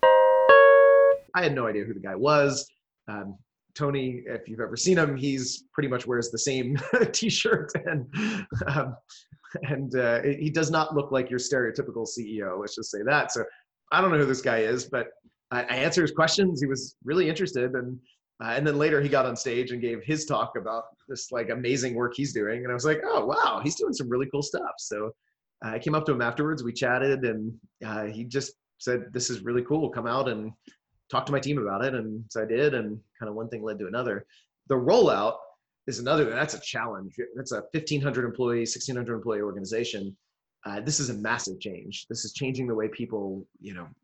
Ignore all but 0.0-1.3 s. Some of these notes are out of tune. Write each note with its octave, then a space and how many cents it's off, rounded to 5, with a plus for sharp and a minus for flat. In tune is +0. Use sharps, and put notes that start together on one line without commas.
C5 +0 D#5 +0 A#5 +30
A#4 -20 C#5 +0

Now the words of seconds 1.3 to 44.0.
I had no idea who the guy was. Um, Tony, if you've ever seen him, he's pretty much wears the same T-shirt, and um, and uh, he does not look like your stereotypical CEO. Let's just say that. So I don't know who this guy is, but I, I answered his questions. He was really interested, and uh, and then later he got on stage and gave his talk about this like amazing work he's doing, and I was like, oh wow, he's doing some really cool stuff. So I came up to him afterwards. We chatted, and uh, he just said, "This is really cool. Come out and talk to my team about it." And so I did, and kind of one thing led to another. The rollout is another. That's a challenge. That's a 1,500 employee, 1,600 employee organization. Uh, this is a massive change. This is changing the way people, you know,